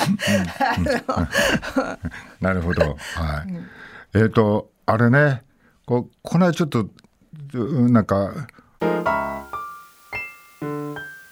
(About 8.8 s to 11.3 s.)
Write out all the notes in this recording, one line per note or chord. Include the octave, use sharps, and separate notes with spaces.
F3 G#3 A3 D#4 A#4
C#2 E5 A#5 B5 C#6 F6
D6
C7 E7
D3
G6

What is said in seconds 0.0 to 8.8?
から。なるほど。はい。えっ、と、あれね、ここの間ちょっと、うんなんか、